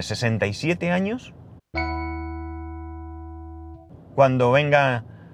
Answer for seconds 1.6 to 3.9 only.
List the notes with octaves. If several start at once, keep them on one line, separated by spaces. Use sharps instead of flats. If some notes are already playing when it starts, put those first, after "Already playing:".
D#2 E4 E5 F#5 B5 C#7